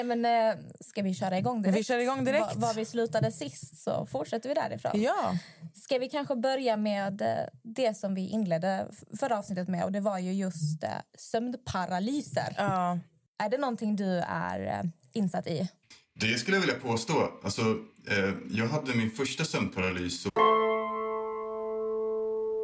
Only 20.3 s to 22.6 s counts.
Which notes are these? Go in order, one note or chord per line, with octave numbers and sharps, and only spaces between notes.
A3 C6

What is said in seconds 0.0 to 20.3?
men eh, ska vi köra igång direkt? Vi kör igång direkt. Var, var vi slutade sist så fortsätter vi därifrån. Ja. Ska vi kanske börja med eh, det som vi inledde förra avsnittet med och det var ju just eh, sömnparalyser. ja. Är det någonting du är insatt i? Det skulle jag vilja påstå. Alltså, eh, jag hade min första sömnparalys så